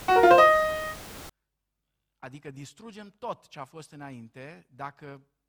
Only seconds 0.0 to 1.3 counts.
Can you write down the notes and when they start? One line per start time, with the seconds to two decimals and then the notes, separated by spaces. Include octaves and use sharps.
0.08 F#4
0.16 A#4
0.23 F4
0.31 C5
0.38 D#5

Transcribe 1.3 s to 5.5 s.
adică distrugem tot ce a fost înainte, dacă